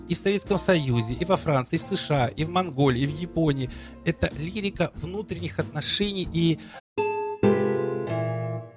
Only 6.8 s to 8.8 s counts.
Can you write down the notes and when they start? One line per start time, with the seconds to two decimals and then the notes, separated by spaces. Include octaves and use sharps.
6.97 G#4 A5
7.43 C3 G#3 F4 G4 A4 B4
8.07 A#2 E3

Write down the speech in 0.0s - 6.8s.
И в Советском Союзе, и во Франции, и в США, и в Монголии, и в Японии. Это лирика внутренних отношений и